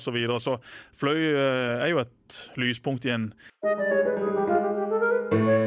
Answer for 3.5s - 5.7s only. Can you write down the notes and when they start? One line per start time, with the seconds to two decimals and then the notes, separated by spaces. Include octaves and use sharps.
3.63 G#3 D#5
3.77 G3 D5
3.91 G#3 C#5
4.05 G#3 B4
4.17 G3 G#4
4.27 G#3
4.34 G3 G4
4.47 G#3 F4
4.62 G4
4.75 G4
4.90 A4
5.00 A#4
5.11 B4
5.31 A2 A3
5.46 C#5